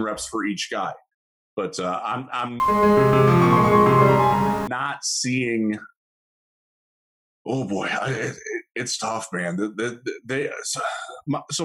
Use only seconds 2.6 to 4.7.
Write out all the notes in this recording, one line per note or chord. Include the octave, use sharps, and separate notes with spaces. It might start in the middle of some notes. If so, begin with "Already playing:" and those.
Already playing: C6
G#3
G#3
C3
C3
F3
A#2 C#6
C6
G#3
C#6
G#3 C6
C3 C6
C6
G3
A#5
G3 G#5
C#3 A#5
G#3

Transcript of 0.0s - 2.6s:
reps for each guy, but uh, I'm I'm